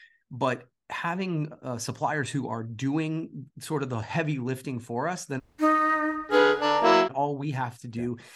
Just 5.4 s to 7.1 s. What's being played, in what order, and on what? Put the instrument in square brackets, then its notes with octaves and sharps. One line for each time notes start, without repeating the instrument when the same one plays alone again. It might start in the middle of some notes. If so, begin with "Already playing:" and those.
[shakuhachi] D#4
[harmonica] D3 G#4 F6 [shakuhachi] B4
[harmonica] D3 D4 [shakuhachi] A#5
[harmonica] F#3 A#3 E4